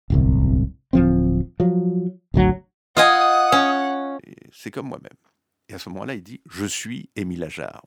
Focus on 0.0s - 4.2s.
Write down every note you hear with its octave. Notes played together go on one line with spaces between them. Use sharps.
D1 G1 C2
D1 F3 C4
F3 F#3
G#1 D2 F#3
F4 D#5 F#5 G#5 D#6
C#4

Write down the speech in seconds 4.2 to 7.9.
c'est comme moi-même. Et à ce moment-là, il dit Je suis Émile Ajar.